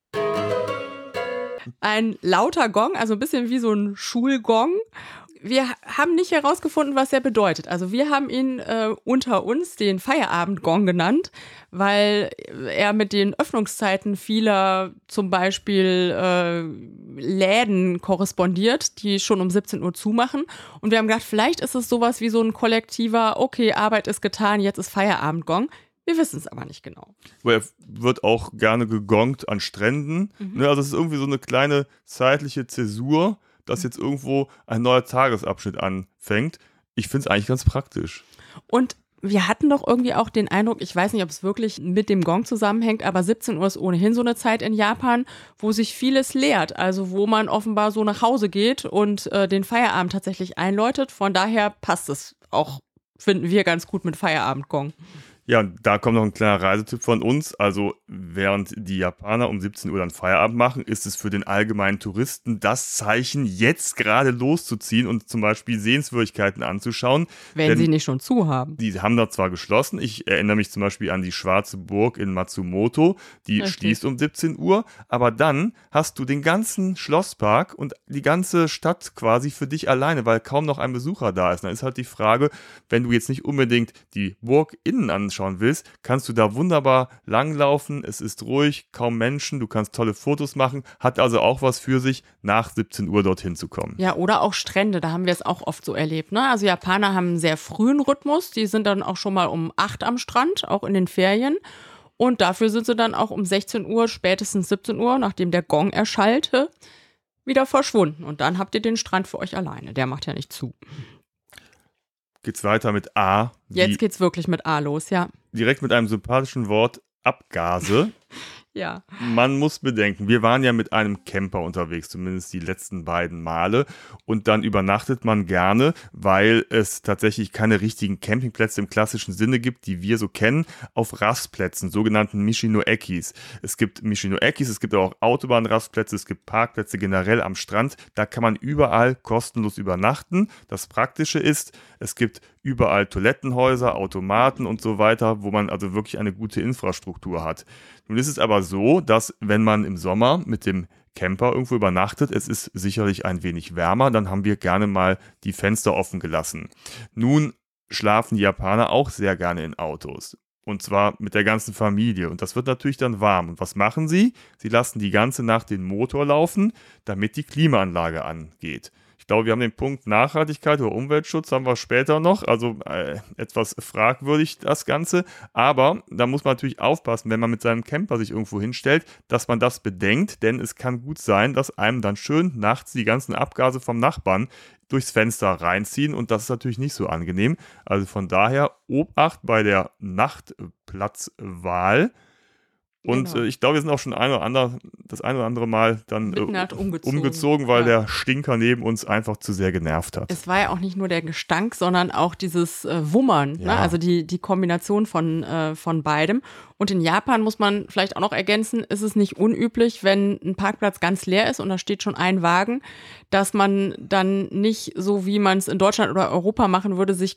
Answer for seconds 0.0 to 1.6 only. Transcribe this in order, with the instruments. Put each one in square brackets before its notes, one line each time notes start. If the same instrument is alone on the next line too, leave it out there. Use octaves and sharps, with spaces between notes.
[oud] D#3 G#3 E4
G#2 G#3 E5
B4 C5 D#5
C#4
B3 C#5 F5